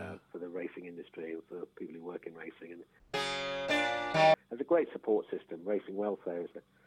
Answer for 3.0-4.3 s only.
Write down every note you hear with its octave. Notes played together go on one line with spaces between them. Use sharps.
C#3 F#3 G#4
A#2 D4 D5
D#3 F#3 G3